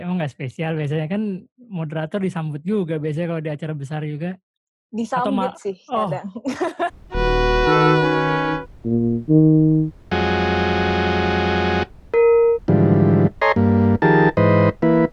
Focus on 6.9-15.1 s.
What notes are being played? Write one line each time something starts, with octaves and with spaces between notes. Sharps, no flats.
D#1 F#4 B4
D#3 A4
C#4
A#2
D#3
F2 F#3 G#3
A#4
G#2 D3 E3 F3 G3
A4 C#5 D#5 G#5 A#5 C6
G2 A#3
D#3 F3 G4 G#4 A#4 A5
G#2 E3 B4 C5 D#5
E3 A#3 E4 B4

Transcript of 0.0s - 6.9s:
emang gak spesial, biasanya kan moderator disambut juga, biasanya kalau di acara besar juga. Disambut ma- sih oh. kadang.